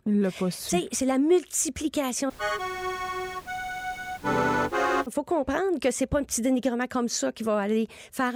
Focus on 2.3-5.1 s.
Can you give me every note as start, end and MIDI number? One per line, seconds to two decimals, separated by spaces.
2.40 2.56 68
2.40 2.56 75
2.40 2.56 85
2.40 2.56 90
2.59 3.38 66
2.59 3.38 85
3.47 4.16 78
4.24 4.66 40
4.24 4.66 48
4.24 4.66 55
4.24 4.66 62
4.24 4.66 69
4.24 4.66 71
4.72 5.00 61
4.72 5.00 65
4.72 5.00 66
4.72 5.00 68
4.72 5.00 72